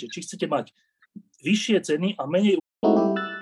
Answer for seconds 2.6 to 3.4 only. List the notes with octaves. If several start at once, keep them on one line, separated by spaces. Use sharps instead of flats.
G#3 A3 C4 D#4 E4 F#4
G3 E4 G4
E6 F#6 A6